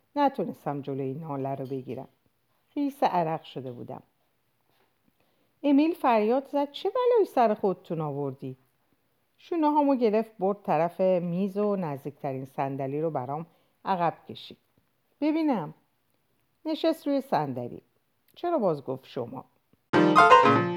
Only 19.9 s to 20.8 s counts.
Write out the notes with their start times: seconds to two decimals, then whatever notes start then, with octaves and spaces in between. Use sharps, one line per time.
19.93 D#3 F3 G3
20.16 A4 F5 C6 D#6
20.30 B4 C5 A#5 C6
20.43 A#2 C#3
20.56 F3